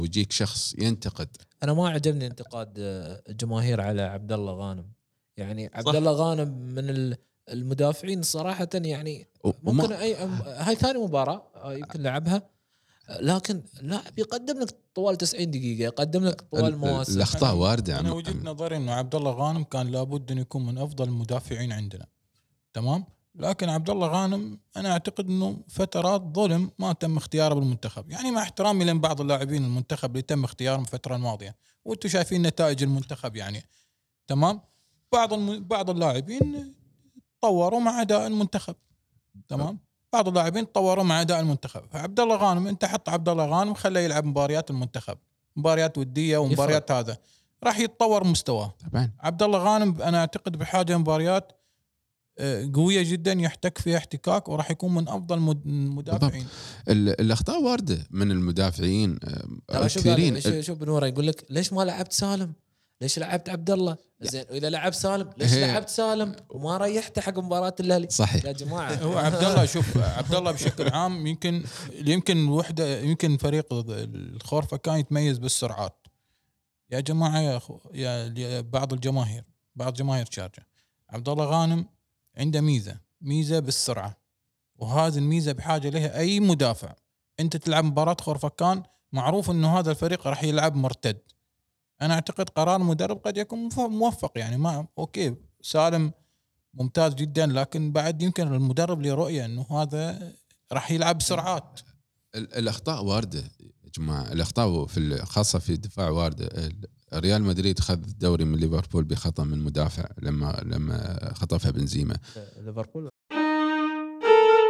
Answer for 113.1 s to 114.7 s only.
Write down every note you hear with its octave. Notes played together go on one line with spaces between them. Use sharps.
D#4
A4 A#4